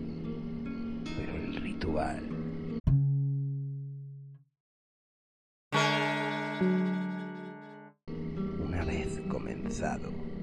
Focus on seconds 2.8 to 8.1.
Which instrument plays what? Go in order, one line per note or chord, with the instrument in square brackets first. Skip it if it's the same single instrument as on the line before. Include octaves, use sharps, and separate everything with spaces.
[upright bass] C#3 C#4
[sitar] D3 G#3 A#4
[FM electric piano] F#3